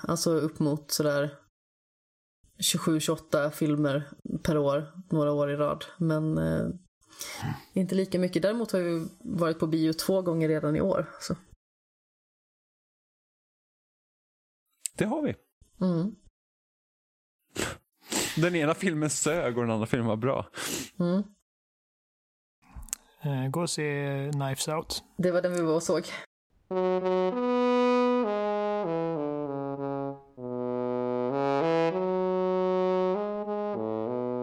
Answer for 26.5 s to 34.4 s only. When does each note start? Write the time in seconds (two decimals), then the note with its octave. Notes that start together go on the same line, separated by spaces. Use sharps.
26.71 F#3
27.01 F#3
27.32 B3
28.24 G#3
28.86 E3
29.17 D3
29.47 C#3
29.78 C#3
30.39 B2
31.31 C#3
31.62 E3
31.92 F#3
33.15 G#3
33.46 G#3
33.77 A2
34.07 B2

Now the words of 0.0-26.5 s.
Alltså upp mot sådär 27-28 filmer per år, några år i rad. Men eh, inte lika mycket. Däremot har vi varit på bio två gånger redan i år. Så. Det har vi. Mm. Den ena filmen sög och den andra filmen var bra. Mm. Eh, gå och se Knives Out. Det var den vi var och såg.